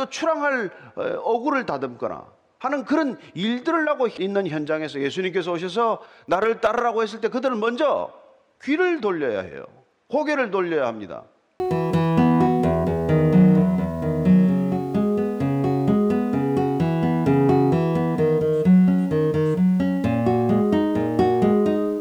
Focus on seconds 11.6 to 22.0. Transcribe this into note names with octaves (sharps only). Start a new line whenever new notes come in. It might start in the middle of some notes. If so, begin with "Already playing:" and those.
Already playing: F#4
E3
E3
B3
F#4
E2
E2
D#3
F#3
E2
E2
D#3
F#3
C#3
F#4
G#3
B3
C#3
F#4
G#3
B3
C#3
F#4
E3
B3
C#3
F#4
E3
B3
D#3
D#3
F#3
C#4
D#3
D#3
F#3
C#4
A#2
F#4
G#3
D#4
A#2
F#4
G#3
D#4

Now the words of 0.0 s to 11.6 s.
또 출항할 어, 어구를 다듬거나 하는 그런 일들을 하고 있는 현장에서 예수님께서 오셔서 나를 따르라고 했을 때 그들은 먼저 귀를 돌려야 해요. 고개를 돌려야 합니다.